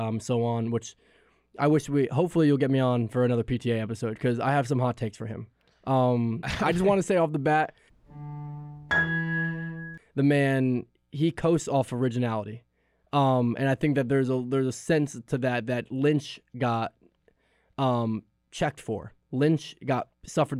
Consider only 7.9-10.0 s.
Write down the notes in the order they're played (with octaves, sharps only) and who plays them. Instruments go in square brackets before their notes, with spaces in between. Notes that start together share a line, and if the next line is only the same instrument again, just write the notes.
[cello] D3
[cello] E3 [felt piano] G#6